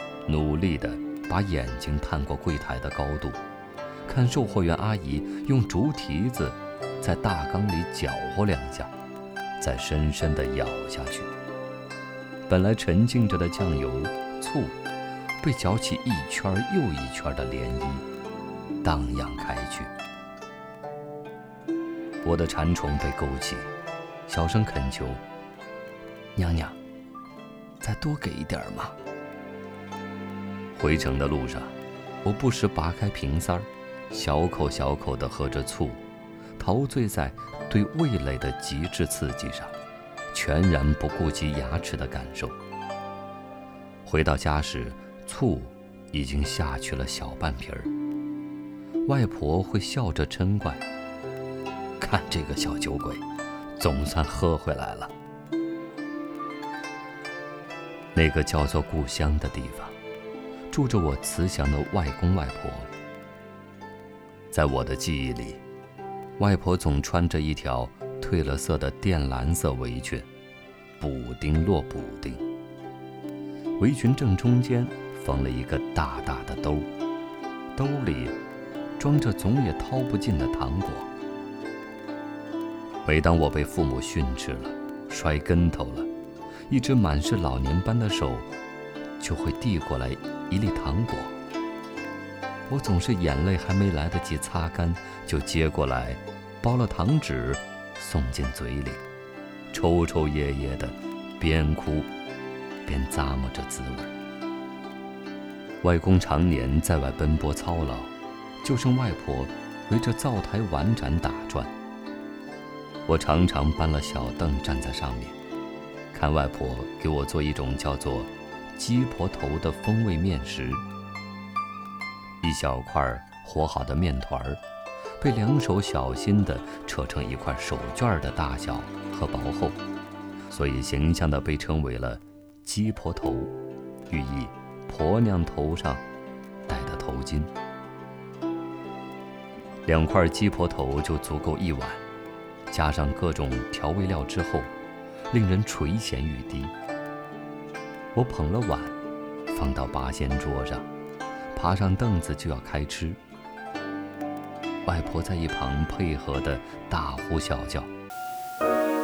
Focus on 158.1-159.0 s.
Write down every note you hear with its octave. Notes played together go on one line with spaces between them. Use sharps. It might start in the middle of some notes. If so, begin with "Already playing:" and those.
Already playing: F#5 F6
A#3 D#4 F#4 A#4 C#5 D#5 D#6